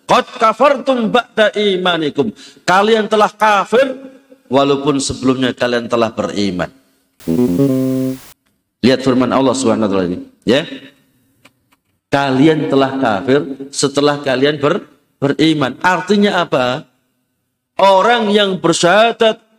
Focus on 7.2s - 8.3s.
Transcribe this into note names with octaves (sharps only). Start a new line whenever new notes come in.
E2
B2
F2
C#3
C3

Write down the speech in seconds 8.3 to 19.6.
Lihat firman Allah Subhanahu wa ini, ya kalian telah kafir setelah kalian ber, beriman. Artinya apa? Orang yang bersyahadat